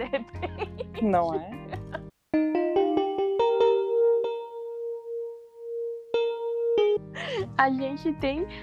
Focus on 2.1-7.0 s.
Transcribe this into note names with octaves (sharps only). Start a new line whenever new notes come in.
D#4
F4
G4
G4
G4
A#4
A#4
A#4
A#4
G#4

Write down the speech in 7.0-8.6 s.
a gente tem